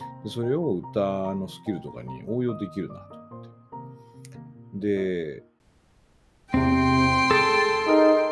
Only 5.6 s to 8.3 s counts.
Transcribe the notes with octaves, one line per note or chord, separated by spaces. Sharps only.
E2 C3 C4 G5 C6
G#4 A4 A5
D#4 G#4 A#4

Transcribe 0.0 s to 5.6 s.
でそれを歌のスキルとかに応用できるなと思って。で、